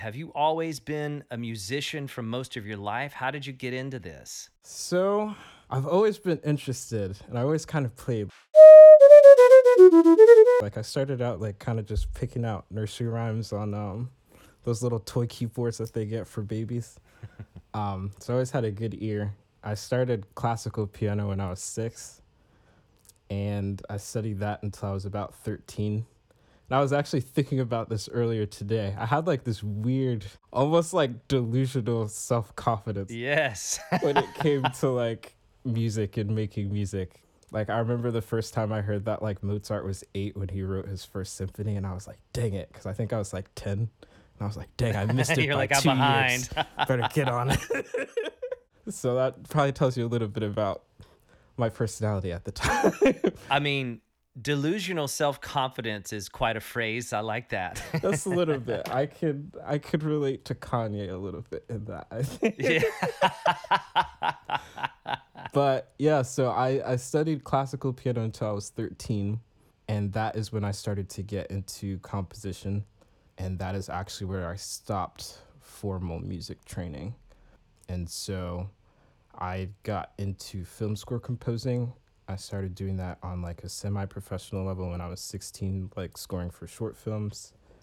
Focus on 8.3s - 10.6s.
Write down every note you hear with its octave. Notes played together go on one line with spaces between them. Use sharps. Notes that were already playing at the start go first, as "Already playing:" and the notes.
D#5
C#5
D5
C#5
B4
C5
B4
F#4
E4
E4
A4
A#4
A4
B4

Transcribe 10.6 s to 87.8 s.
Like, I started out like kind of just picking out nursery rhymes on um, those little toy keyboards that they get for babies. um, so, I always had a good ear. I started classical piano when I was six and I studied that until I was about 13 and I was actually thinking about this earlier today. I had like this weird, almost like delusional self confidence. Yes. when it came to like music and making music. Like I remember the first time I heard that like Mozart was eight when he wrote his first symphony, and I was like, dang it, because I think I was like ten, and I was like, dang, I missed it You're by like, I'm two behind. years. Better get on it. so that probably tells you a little bit about my personality at the time. I mean, delusional self-confidence is quite a phrase. I like that. That's a little bit. I could I could relate to Kanye a little bit in that. I think. yeah. but yeah, so I I studied classical piano until I was 13 and that is when I started to get into composition and that is actually where I stopped formal music training. And so I got into film score composing I started doing that on like a semi professional level when I was 16, like scoring for short films.